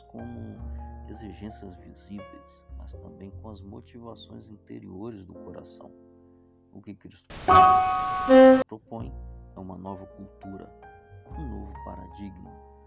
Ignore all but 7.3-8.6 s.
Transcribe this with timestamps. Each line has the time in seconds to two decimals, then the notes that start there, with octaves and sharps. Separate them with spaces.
7.48 F#5 C#6 D#6
8.29 C4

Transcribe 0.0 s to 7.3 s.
com exigências visíveis, mas também com as motivações interiores do coração. O que Cristo